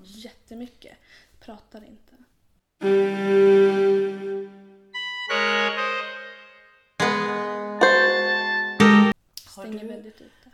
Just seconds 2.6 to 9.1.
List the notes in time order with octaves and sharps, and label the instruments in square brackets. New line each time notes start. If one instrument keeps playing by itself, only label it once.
[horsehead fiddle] G3 G4
[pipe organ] B5
G#3 A#4 C#5 F#6
C5 D#5
[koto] G#3 B3
[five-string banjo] F#4 C5 [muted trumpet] A5
[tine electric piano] G#3 [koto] G4 A4 A#4 [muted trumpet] D#5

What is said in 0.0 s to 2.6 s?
jättemycket. Pratar inte.